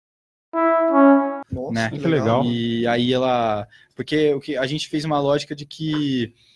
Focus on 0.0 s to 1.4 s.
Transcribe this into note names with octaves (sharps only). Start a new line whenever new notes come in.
E4
C#4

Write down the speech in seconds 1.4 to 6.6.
Nossa, Né? Que legal. E aí ela. Porque o que a gente fez uma lógica de que